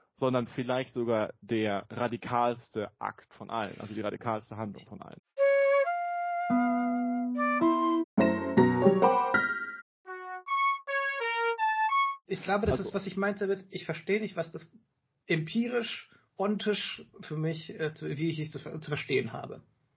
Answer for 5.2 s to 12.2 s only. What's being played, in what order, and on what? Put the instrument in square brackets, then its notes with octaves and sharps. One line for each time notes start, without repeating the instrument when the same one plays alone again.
[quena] C#5
F5
[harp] B3
[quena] D5
[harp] E4 [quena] C6
[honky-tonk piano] F#2 A3 E4 C5 A#6 E7
F#2 B2 F#4 A#5 A#6
F#3 G3 G4 C#5
A#4 C5 F#5 G5 B5 D6
F6 G6 A#6 B6
[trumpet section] F#4
C#6
C#5
A#4
A5
C#6